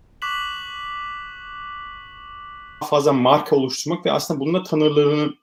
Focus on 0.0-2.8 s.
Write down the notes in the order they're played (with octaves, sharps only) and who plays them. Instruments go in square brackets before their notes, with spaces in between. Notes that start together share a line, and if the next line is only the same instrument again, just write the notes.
[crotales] C#6 D6 F#6 B6 E7 F#7